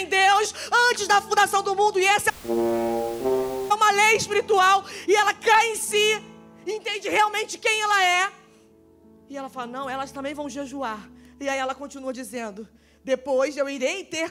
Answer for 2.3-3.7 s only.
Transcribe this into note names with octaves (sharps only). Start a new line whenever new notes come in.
A#2
C3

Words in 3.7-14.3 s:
é uma lei espiritual. E ela cai em si, entende realmente quem ela é. E ela fala: Não, elas também vão jejuar. E aí ela continua dizendo: Depois eu irei ter